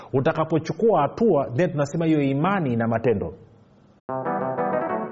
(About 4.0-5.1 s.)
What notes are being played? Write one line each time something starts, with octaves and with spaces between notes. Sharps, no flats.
C3
E3 G3 B3
C3
E3 G3 B3
B2 D#4
E4
F#3 A3 F#4